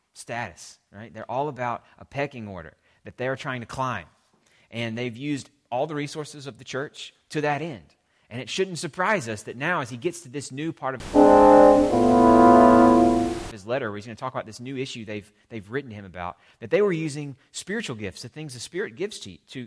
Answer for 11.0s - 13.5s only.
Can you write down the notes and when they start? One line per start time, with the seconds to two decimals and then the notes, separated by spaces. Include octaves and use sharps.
11.14 G#3 C4 D4
11.90 A2 B3 E4 F4